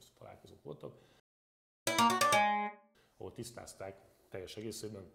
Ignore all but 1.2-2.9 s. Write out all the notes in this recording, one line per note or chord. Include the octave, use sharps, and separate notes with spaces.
E4
A#3
F#4
D4
G#3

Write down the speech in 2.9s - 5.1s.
ahol tisztázták teljes egészében